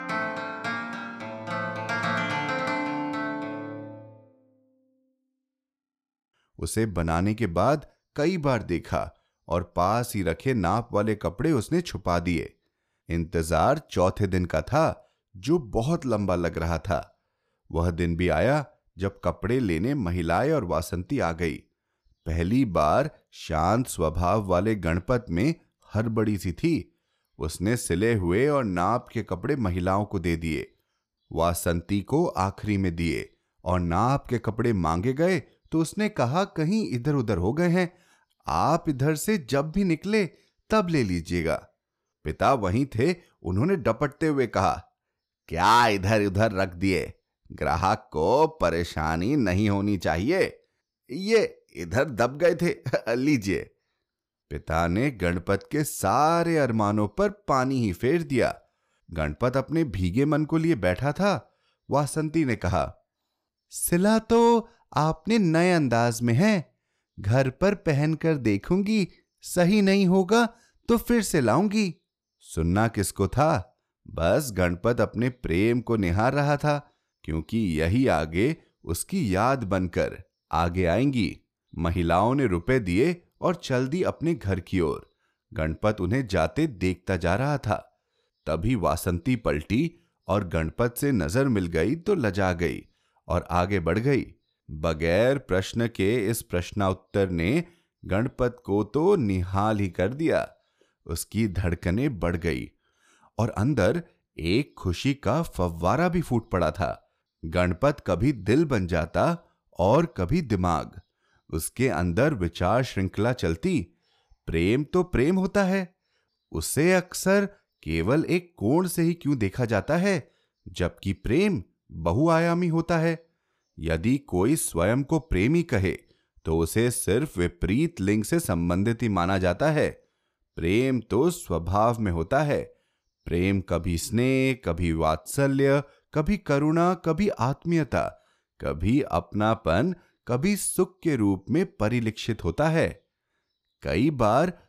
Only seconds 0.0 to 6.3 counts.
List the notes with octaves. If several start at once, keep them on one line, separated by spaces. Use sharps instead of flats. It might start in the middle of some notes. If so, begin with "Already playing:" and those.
Already playing: F3 C4 D4
A#2 A3
G3
A#2 A#3
G3
A2
F3 A3
A2
A#3
F3 A3 A#3
D4
D3 D4
C4
A3
D4
D3
A3
A2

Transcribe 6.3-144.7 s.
उसे बनाने के बाद कई बार देखा और पास ही रखे नाप वाले कपड़े उसने छुपा दिए। इंतज़ार चौथे दिन का था, जो बहुत लंबा लग रहा था। वह दिन भी आया, जब कपड़े लेने महिलाएँ और वासंती आ गई। पहली बार शांत स्वभाव वाले गणपत में हड़बड़ी सी थी। उसने सिले हुए और नाप के कपड़े महिलाओं को दे दिए, वासंती को आखिरी में दिए और नाप के कपड़े मांगे गए तो उसने कहा, कहीं इधर उधर हो गए हैं। आप इधर से जब भी निकले, तब ले लीजिएगा। पिता वहीं थे, उन्होंने डपटते हुए कहा, क्या इधर उधर रख दिए? ग्राहक को परेशानी नहीं होनी चाहिए। ये इधर दब गए थे, लीजिए। पिता ने गणपत के सारे अरमानों पर पानी ही फेर दिया। गणपत अपने भीगे मन को लिए बैठा था। वासंती ने कहा, सिला तो आपने नए अंदाज में है। घर पर पहनकर देखूँगी, सही नहीं होगा तो फिर से लाऊँगी सुनना किसको था? बस गणपत अपने प्रेम को निहार रहा था, क्योंकि यही आगे उसकी याद बनकर आगे आएँगी। महिलाओं ने रुपए दिए और चल दी अपने घर की ओर। गणपत उन्हें जाते देखता जा रहा था। तभी वासंती पलटी और गणपत से नज़र मिल गई तो लजा गई और आगे बढ़ गई। बगैर प्रश्न के इस प्रश्नोत्तर ने गणपत को तो निहाल ही कर दिया। उसकी धड़कनें बढ़ गई और अंदर एक खुशी का फव्वारा भी फूट पड़ा था। गणपत कभी दिल बन जाता और कभी दिमाग। उसके अंदर विचार श्रृंखला चलती, प्रेम तो प्रेम होता है। उसे अक्सर केवल एक कोण से ही क्यों देखा जाता है, जबकि प्रेम बहुआयामी होता है। यदि कोई स्वयं को प्रेमी कहे तो उसे सिर्फ़ विपरीत लिंग से संबंधित ही माना जाता है। प्रेम तो स्वभाव में होता है। प्रेम कभी स्नेह, कभी वात्सल्य, कभी करुणा, कभी आत्मीयता, कभी अपनापन, कभी सुख के रूप में परिलक्षित होता है। कई बार